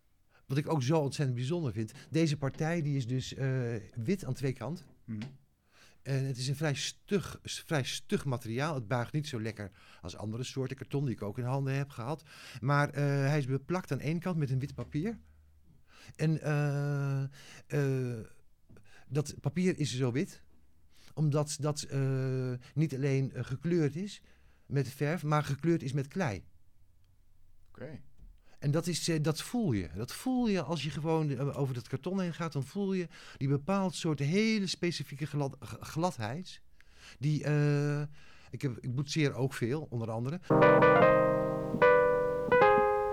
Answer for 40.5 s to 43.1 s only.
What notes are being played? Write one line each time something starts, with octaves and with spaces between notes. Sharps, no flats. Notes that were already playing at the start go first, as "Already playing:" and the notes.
Already playing: C3 D#3 G3
B4 D5
B4 D5
F5
C5 D#5
B4 D5
B4
G#4 C5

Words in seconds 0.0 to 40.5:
wat ik ook zo ontzettend bijzonder vind. Deze partij die is dus eh, wit aan twee kanten. Mhm. En het is een vrij stug, vrij stug materiaal. Het buigt niet zo lekker als andere soorten karton die ik ook in handen heb gehad. Maar eh, hij is beplakt aan één kant met een wit papier. En eh, eh, dat papier is zo wit, omdat dat eh, niet alleen gekleurd is met verf, maar gekleurd is met klei. Oké. En dat, is, dat voel je. Dat voel je als je gewoon over dat karton heen gaat. Dan voel je die bepaald soort hele specifieke glad, gladheid. Die, ik, heb, ik boetseer ook veel, onder andere.